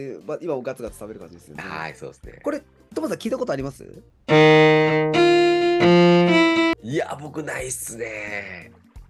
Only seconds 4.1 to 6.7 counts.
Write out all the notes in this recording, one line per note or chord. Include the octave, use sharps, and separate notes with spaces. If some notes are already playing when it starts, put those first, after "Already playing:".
D#3
F4
F3
E4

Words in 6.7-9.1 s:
いや、僕ないっすね。